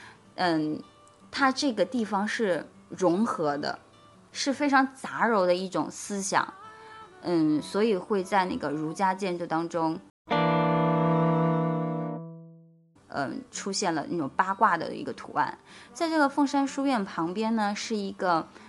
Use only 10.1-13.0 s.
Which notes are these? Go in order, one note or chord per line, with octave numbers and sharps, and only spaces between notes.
E3 A#3 D4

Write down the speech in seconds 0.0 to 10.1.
嗯，它这个地方是融合的，是非常杂糅的一种思想，嗯，所以会在那个儒家建筑当中。